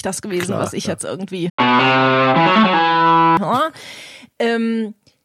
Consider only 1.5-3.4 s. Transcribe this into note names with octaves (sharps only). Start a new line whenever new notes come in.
B2
C3
E3
F#3
A3
F#3
E3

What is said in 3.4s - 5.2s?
Huh? Ähm,